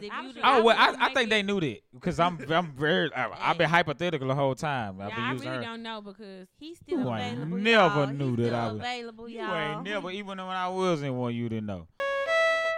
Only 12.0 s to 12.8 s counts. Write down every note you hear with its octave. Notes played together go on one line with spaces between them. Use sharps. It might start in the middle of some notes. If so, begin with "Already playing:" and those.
Already playing: C#5
E5